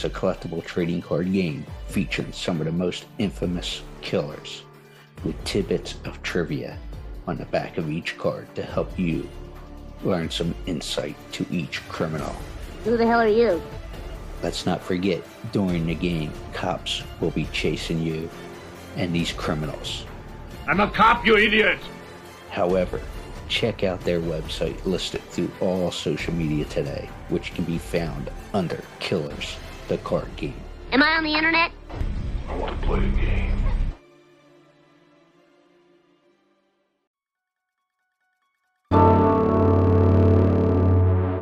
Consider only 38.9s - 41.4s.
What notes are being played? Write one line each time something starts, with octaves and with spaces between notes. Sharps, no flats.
D1 F#2 A3 D4 E4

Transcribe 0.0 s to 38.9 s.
a collectible trading card game featuring some of the most infamous killers with tidbits of trivia on the back of each card to help you learn some insight to each criminal. Who the hell are you? Let's not forget, during the game, cops will be chasing you and these criminals. I'm a cop, you idiot! However, check out their website listed through all social media today, which can be found under Killers, the card game. Am I on the internet? I want to play a game.